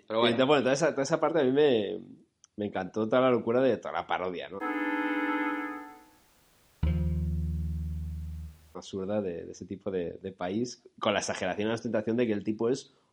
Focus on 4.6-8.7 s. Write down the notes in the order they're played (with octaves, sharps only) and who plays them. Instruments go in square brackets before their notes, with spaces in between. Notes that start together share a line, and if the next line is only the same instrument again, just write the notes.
[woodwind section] B3 D4 D#4 G#4 A4
[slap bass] D#2 F3